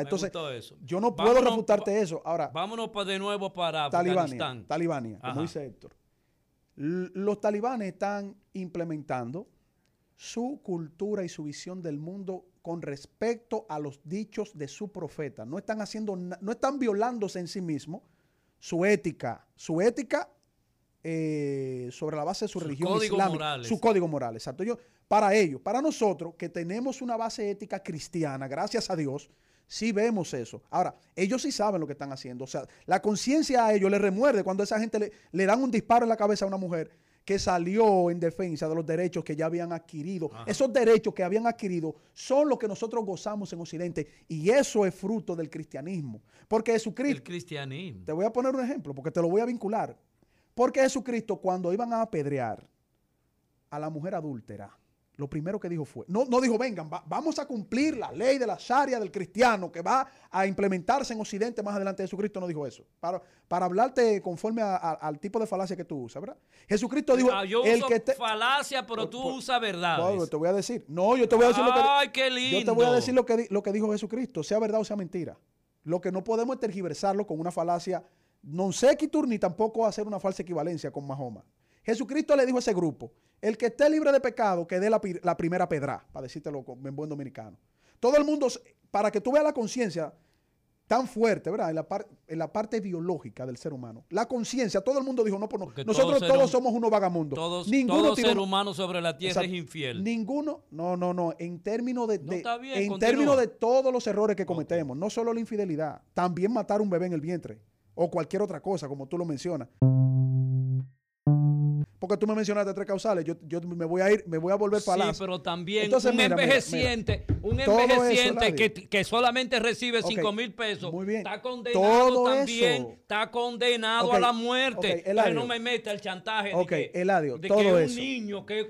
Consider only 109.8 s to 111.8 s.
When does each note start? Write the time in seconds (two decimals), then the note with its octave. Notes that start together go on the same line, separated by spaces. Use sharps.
109.82 C3
111.27 D3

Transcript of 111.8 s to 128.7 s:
Porque tú me mencionaste tres causales, yo, yo me voy a ir, me voy a volver Sí, para pero también Entonces, un mira, mira, envejeciente, un Todo eso, envejeciente que, que solamente recibe Ok, 5 mil pesos, muy bien. está condenado Todo también, eso. está condenado a la muerte. ok, Entonces Eladio. no me mete el chantaje de Ok, que, Eladio, de todo que un niño que,